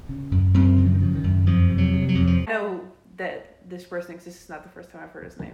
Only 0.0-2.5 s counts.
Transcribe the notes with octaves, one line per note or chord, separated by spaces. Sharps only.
C#3
F#2
F#2 C4
C#3
F3
D#3
C#3 F3
D#3
F#2
F2 F3
C3
F#3
C3
F#3
F2
F3